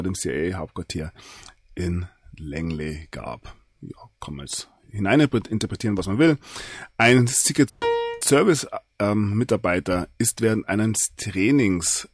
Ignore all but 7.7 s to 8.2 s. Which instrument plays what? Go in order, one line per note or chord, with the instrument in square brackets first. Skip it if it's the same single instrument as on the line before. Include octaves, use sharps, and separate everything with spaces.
[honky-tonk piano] A#4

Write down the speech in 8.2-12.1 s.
Service ähm, Mitarbeiter ist während eines Trainings